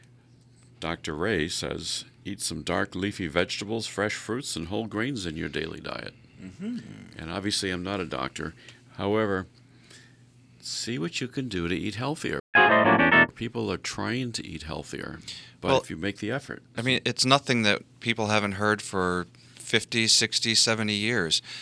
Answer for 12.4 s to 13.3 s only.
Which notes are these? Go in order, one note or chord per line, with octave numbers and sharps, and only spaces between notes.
F#4 G#4 C5 F5 G#5
A2 G3 A3 C5 D#5 C6
A2 F3 F#3 A#3 C#4 D4
E2 C#4 D4 G4
E2 B2 A3 D4 A4 A#4